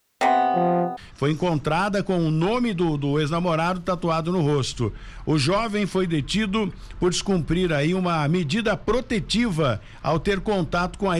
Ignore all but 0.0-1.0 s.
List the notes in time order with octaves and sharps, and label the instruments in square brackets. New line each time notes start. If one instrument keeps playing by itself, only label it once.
[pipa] C3 B3
[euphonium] F3